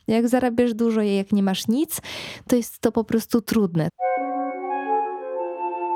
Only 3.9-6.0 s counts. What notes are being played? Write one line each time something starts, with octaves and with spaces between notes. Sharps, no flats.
C5 F#5
C#4
C#4
F#4
G5
C#4 G#5
A4
F#4
C5
F4 A5
F4
F4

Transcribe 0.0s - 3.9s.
Jak zarabiasz dużo, jak nie masz nic, to jest to po prostu trudne.